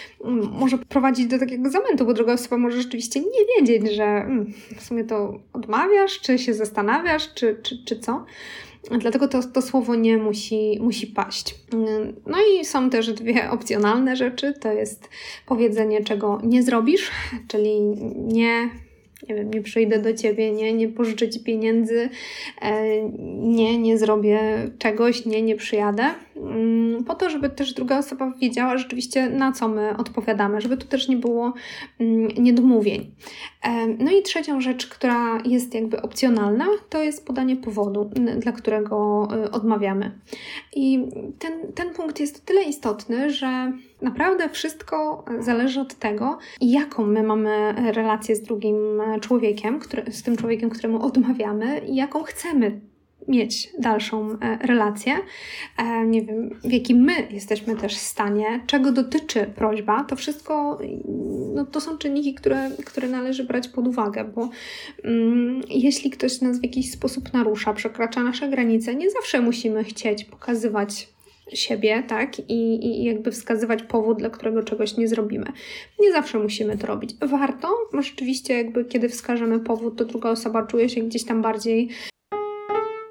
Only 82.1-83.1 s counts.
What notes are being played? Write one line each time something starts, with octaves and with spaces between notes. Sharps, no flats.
G#4
G#4
A4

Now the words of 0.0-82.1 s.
mm, może prowadzić do takiego zamętu, bo druga osoba może rzeczywiście nie wiedzieć, że mm, w sumie to odmawiasz, czy się zastanawiasz, czy, czy, czy co. Dlatego to, to słowo nie musi, musi paść. No i są też dwie opcjonalne rzeczy. To jest powiedzenie, czego nie zrobisz, czyli nie nie wiem, nie przyjdę do ciebie, nie, nie pożyczę ci pieniędzy, e, nie, nie zrobię czegoś, nie, nie przyjadę. Mm, po to, żeby też druga osoba wiedziała rzeczywiście, na co my odpowiadamy, żeby tu też nie było mm, niedomówień. No i trzecią rzecz, która jest jakby opcjonalna, to jest podanie powodu, dla którego e, odmawiamy. I ten, ten punkt jest tyle istotny, że naprawdę wszystko zależy od tego, jaką my mamy relację z drugim człowiekiem, który, z tym człowiekiem, któremu odmawiamy i jaką chcemy mieć dalszą e, relację. E, nie wiem, w jakim my jesteśmy też w stanie, czego dotyczy prośba, to wszystko no, to są czynniki, które, które należy brać pod uwagę, bo mm, jeśli ktoś nas w jakiś sposób narusza, przekracza nasze granice, nie zawsze musimy chcieć pokazywać siebie, tak? I, I jakby wskazywać powód, dla którego czegoś nie zrobimy. Nie zawsze musimy to robić. Warto, bo rzeczywiście jakby kiedy wskażemy powód, to druga osoba czuje się gdzieś tam bardziej,